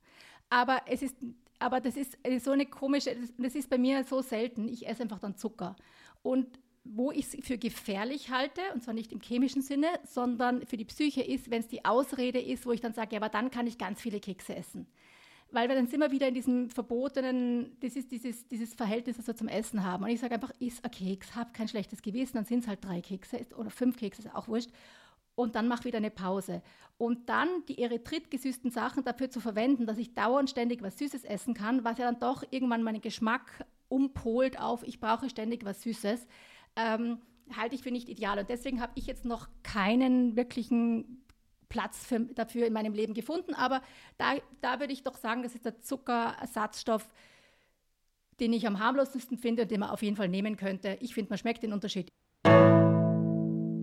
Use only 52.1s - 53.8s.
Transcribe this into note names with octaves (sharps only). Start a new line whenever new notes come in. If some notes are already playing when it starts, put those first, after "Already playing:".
A2 E3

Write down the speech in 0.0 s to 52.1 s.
Aber es ist, aber das ist so eine komische, das- ist bei mir so selten. Ich esse einfach dann Zucker. Und wo ich es für gefährlich halte, und zwar nicht im chemischen Sinne, sondern für die Psyche ist, wenn es die Ausrede ist, wo ich dann sage, ja, aber dann kann ich ganz viele Kekse essen. Weil wir dann sind wir wieder in diesem verbotenen, das ist dieses, dieses Verhältnis, das wir zum Essen haben. Und ich sage einfach, iss ein Keks, hab kein schlechtes Gewissen, dann sind es halt drei Kekse oder fünf Kekse, ist auch wurscht. Und dann mach wieder eine Pause. Und dann die erythritgesüßten Sachen dafür zu verwenden, dass ich dauernd ständig was Süßes essen kann, was ja dann doch irgendwann meinen Geschmack umpolt auf, ich brauche ständig was Süßes, ähm, halte ich für nicht ideal. Und deswegen habe ich jetzt noch keinen wirklichen Platz für, dafür in meinem Leben gefunden. Aber da, da würde ich doch sagen, das ist der Zuckerersatzstoff, den ich am harmlosesten finde und den man auf jeden Fall nehmen könnte. Ich finde, man schmeckt den Unterschied.